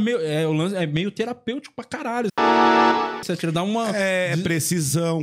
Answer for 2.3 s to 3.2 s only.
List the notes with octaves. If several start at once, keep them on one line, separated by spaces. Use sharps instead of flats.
A#3 D4 E4 F#4 G#4 A4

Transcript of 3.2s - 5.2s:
Você atira, dá uma. É, precisão.